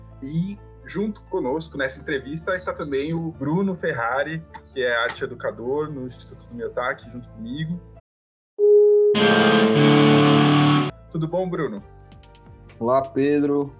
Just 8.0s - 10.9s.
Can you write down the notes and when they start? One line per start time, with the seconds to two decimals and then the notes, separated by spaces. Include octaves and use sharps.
8.59 G#4
9.15 A2 F3 G#3
9.75 D3 F#3